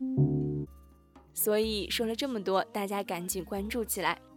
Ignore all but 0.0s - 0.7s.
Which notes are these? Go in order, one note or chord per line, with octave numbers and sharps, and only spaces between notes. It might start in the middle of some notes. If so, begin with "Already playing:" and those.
Already playing: C4
D2